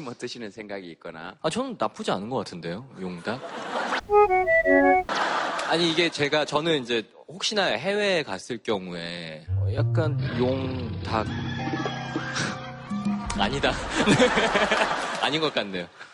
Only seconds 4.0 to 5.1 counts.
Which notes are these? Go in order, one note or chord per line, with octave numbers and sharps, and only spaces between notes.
G#4 G#5
F#4 F#5
E5
C#4 F#4 C#5 E5
F#4 F#5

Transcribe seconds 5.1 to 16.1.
아니, 이게 제가, 저는 이제, 혹시나 해외에 갔을 경우에, 어, 약간, 용, 닭. 아니다. 아닌 것 같네요.